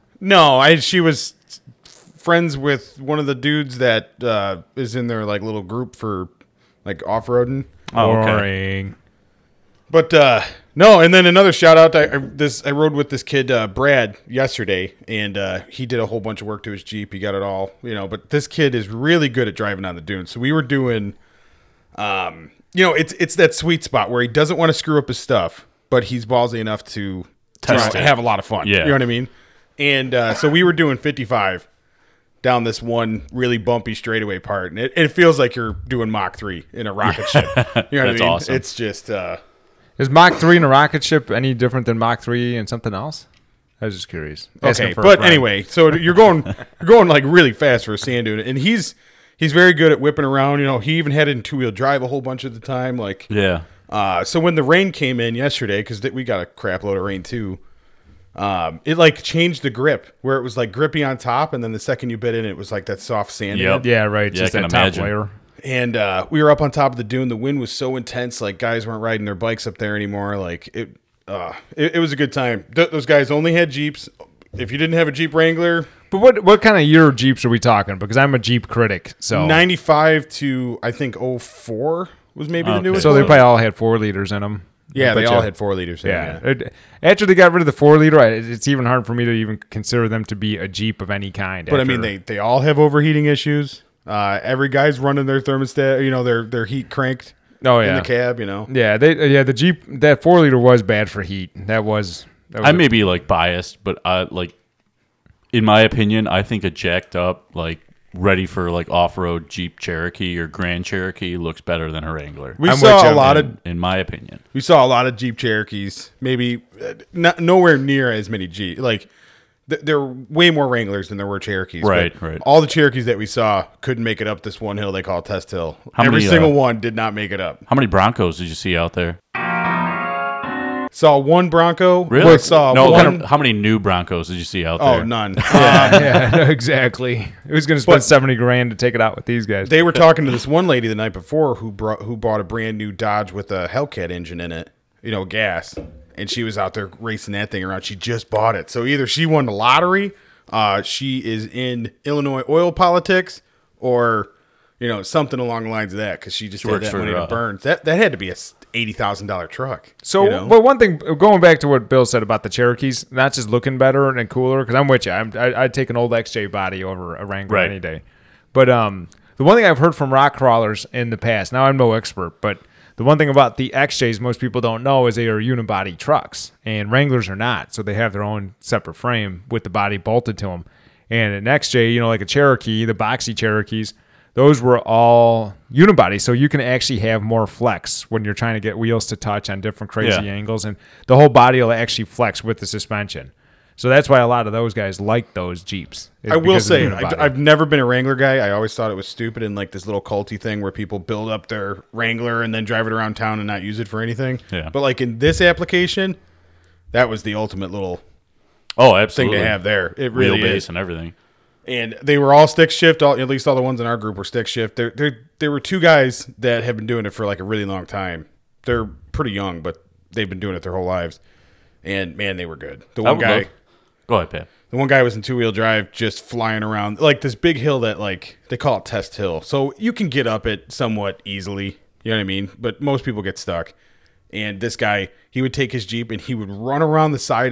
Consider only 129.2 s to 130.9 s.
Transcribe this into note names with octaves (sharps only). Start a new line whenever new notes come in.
F3 A#3 D#4 F#4 G4
F3 G3 B3 D#4 E4
G#4 C#5 F5
C4 D4 F#4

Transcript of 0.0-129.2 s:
No, I she was friends with one of the dudes that uh, is in their like little group for like off roading. oh, okay. boring. But uh, no, and then another shout out. I, I this I rode with this kid uh, Brad yesterday, and uh, he did a whole bunch of work to his Jeep. He got it all, you know. But this kid is really good at driving on the dunes. So we were doing, um, you know, it's it's that sweet spot where he doesn't want to screw up his stuff, but he's ballsy enough to Test you know, it. have a lot of fun. Yeah. you know what I mean. And uh, so we were doing fifty five down this one really bumpy straightaway part, and it, it feels like you're doing Mach three in a rocket ship. You know what That's I mean? awesome. It's just. Uh, Is Mach three in a rocket ship any different than Mach three and something else? I was just curious. Okay, but anyway, so you're going you're going like really fast for a sand dune, and he's he's very good at whipping around. You know, he even had it in two wheel drive a whole bunch of the time. Like, Yeah. uh, so when the rain came in yesterday, because we got a crap load of rain too, um, it like changed the grip where it was like grippy on top, and then the second you bit in, it was like that soft sand. Yep. yeah, right. Yeah, just that can top layer. And uh, we were up on top of the dune. The wind was so intense, like guys weren't riding their bikes up there anymore. Like it, uh, it, it was a good time. Th- those guys only had jeeps. If you didn't have a Jeep Wrangler, But what what kind of year Jeeps are we talking? Because I'm a Jeep critic, so 95 to I think 04 was maybe the Okay. newest. so they probably all had four liters in them. Yeah, they all you. had four liters. in Yeah. them, after they got rid of the four liter, it's even hard for me to even consider them to be a Jeep of any kind. But I mean, they they all have overheating issues. Uh, every guy's running their thermostat, you know, their their heat cranked oh yeah, in the cab. You know, yeah, they yeah the Jeep that four liter was bad for heat. That was. That was I may be like biased, but I like, in my opinion, I think a jacked up like ready for like off road Jeep Cherokee or Grand Cherokee looks better than a Wrangler. we I'm saw a lot in, of in my opinion. we saw a lot of Jeep Cherokees. Maybe uh, not nowhere near as many Jeep. Like th- there were way more Wranglers than there were Cherokees. Right, right. All the Cherokees that we saw couldn't make it up this one hill they call Test Hill. How Every many, single uh, one did not make it up. How many Broncos did you see out there?